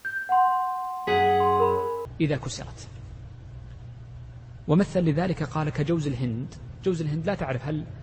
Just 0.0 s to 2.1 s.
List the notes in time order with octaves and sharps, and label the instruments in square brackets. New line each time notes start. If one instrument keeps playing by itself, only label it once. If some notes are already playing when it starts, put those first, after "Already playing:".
[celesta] G6
F#5 C6
[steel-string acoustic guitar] F#2 G#4 F#5 [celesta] B6
[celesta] C6
A#4 B5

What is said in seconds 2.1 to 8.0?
إذا كسرت. ومثل لذلك قال كجوز الهند. جوز الهند لا تعرف هل